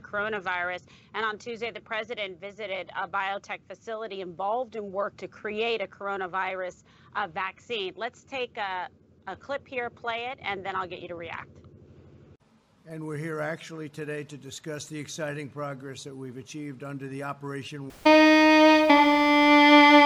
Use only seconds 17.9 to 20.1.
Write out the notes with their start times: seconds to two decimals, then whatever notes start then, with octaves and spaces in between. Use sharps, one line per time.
18.06 D#4
18.90 D4